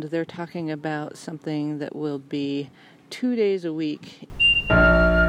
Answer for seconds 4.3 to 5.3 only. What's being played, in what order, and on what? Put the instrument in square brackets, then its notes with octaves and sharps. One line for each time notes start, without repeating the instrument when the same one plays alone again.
[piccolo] F7
[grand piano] A#1 [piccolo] F6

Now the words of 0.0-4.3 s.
they're talking about something that will be two days a week